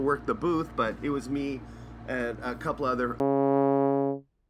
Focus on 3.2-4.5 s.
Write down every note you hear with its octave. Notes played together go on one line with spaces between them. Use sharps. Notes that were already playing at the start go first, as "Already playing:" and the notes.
Already playing: C#3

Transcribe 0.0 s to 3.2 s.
work the booth. But it was me and a couple other.